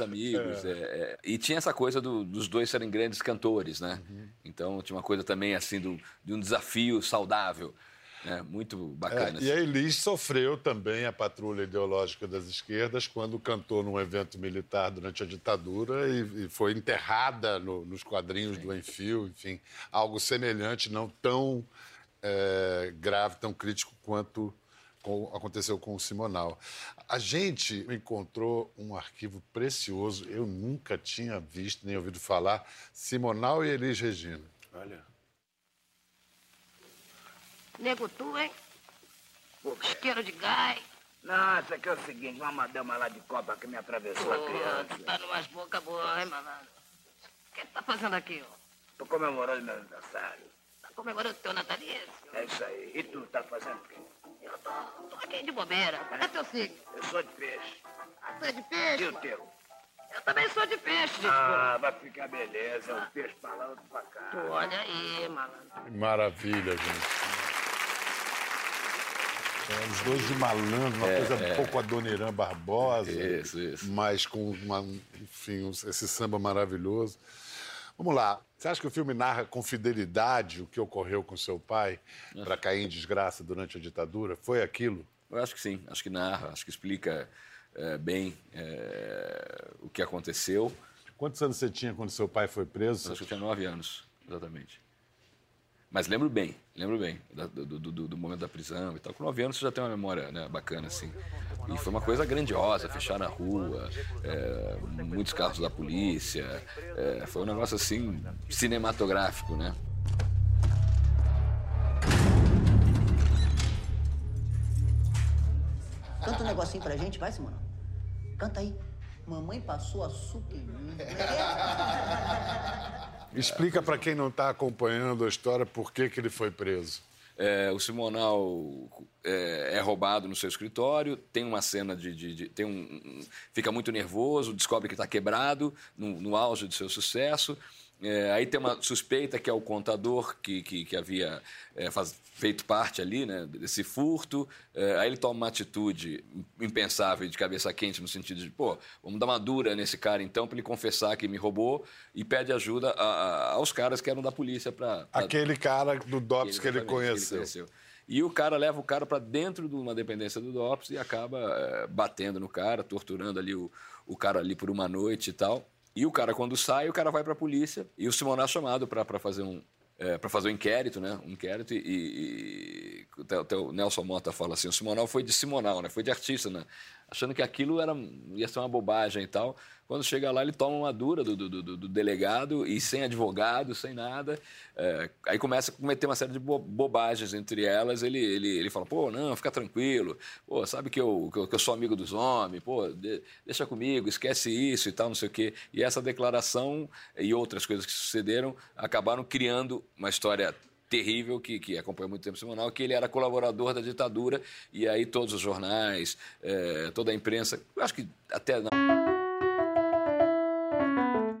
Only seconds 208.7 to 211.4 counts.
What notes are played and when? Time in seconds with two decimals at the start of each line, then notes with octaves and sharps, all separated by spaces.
208.72 C#4
208.89 E4
209.07 F#4
209.41 F#4
209.58 E4
209.76 E4
209.93 E4
210.06 D4
210.20 E4
210.72 D4
210.80 C#4
210.97 B3
211.14 A3